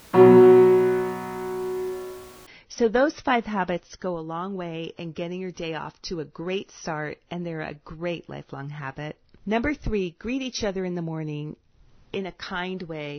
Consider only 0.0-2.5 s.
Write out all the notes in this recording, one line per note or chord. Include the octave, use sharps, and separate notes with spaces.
B2 F#3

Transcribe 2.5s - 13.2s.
So those five habits go a long way in getting your day off to a great start and they're a great lifelong habit. Number three, greet each other in the morning in a kind way.